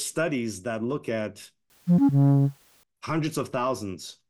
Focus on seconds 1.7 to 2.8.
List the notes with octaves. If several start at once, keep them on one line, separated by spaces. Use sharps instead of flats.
F3
C#4
C#3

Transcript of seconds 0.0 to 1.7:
studies that look at